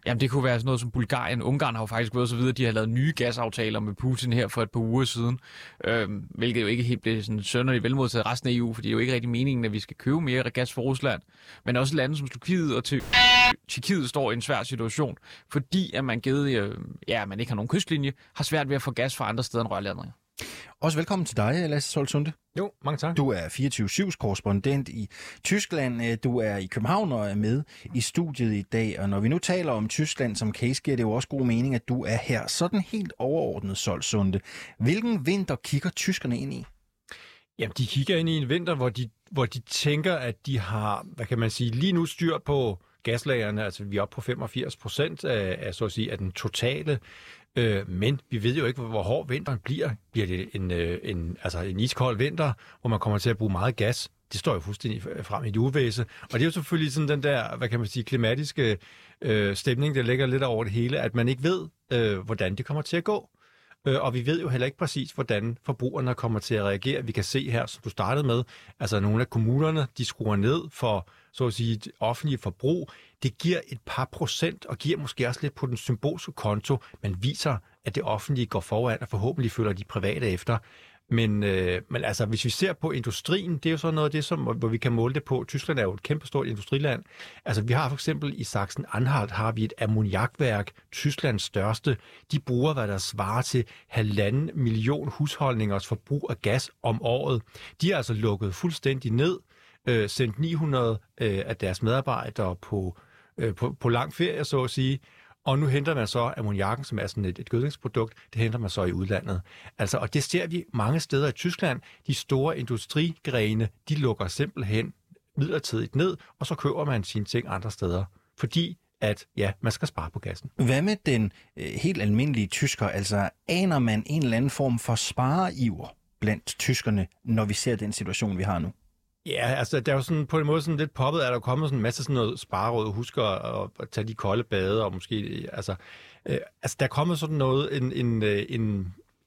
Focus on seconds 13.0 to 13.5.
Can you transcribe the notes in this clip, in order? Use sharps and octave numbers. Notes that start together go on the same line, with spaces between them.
B3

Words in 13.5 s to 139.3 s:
Tjekkiet står i en svær situation, fordi at man givet, øh, ja, man ikke har nogen kystlinje, har svært ved at få gas fra andre steder end rørledninger. Også velkommen til dig, Lasse Solsunde. Jo, mange tak. Du er 24-7's korrespondent i Tyskland. Du er i København og er med i studiet i dag. Og når vi nu taler om Tyskland som case, giver det jo også god mening, at du er her. Sådan helt overordnet, Solsunde. Hvilken vinter kigger tyskerne ind i? Jamen, de kigger ind i en vinter, hvor de, hvor de tænker, at de har, hvad kan man sige, lige nu styr på gaslagerne. Altså, vi er oppe på 85 procent af, af, så at sige, af den totale Øh, men vi ved jo ikke, hvor hård vinteren bliver. Bliver det en, øh, en, altså en iskold vinter, hvor man kommer til at bruge meget gas? Det står jo fuldstændig frem i det uvæse. Og det er jo selvfølgelig sådan den der, hvad kan man sige, klimatiske øh, stemning, der ligger lidt over det hele, at man ikke ved, øh, hvordan det kommer til at gå. Øh, og vi ved jo heller ikke præcis, hvordan forbrugerne kommer til at reagere. Vi kan se her, som du startede med, altså nogle af kommunerne, de skruer ned for så at sige, offentlige forbrug. Det giver et par procent, og giver måske også lidt på den symbolske konto, men viser, at det offentlige går foran, og forhåbentlig følger de private efter. Men, øh, men altså, hvis vi ser på industrien, det er jo så noget af det, som, hvor vi kan måle det på. Tyskland er jo et kæmpestort industriland. Altså, vi har for eksempel i Sachsen-Anhalt har vi et ammoniakværk, Tysklands største. De bruger, hvad der svarer til halvanden million husholdningers forbrug af gas om året. De er altså lukket fuldstændig ned, øh, sendt 900 øh, af deres medarbejdere på, øh, på, på lang ferie, så at sige. Og nu henter man så ammoniakken, som er sådan et, et gødningsprodukt, det henter man så i udlandet. Altså, og det ser vi mange steder i Tyskland. De store industrigrene, de lukker simpelthen midlertidigt ned, og så køber man sine ting andre steder. Fordi at ja, man skal spare på gassen. Hvad med den øh, helt almindelige tysker? Altså, aner man en eller anden form for spareiver blandt tyskerne, når vi ser den situation, vi har nu? Ja, altså der er jo sådan, på en måde sådan lidt poppet, er der kommet sådan en masse sådan noget spareråd, husk at, at, tage de kolde bade, og måske, altså, øh, altså der er kommet sådan noget, en, en, øh, en,